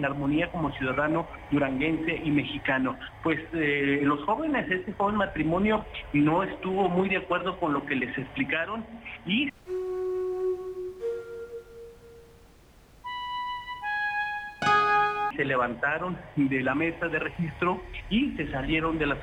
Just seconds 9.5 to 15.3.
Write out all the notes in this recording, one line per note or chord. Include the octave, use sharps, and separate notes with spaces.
F#4
A#4
B5
G#5
G#4 F#5 G#5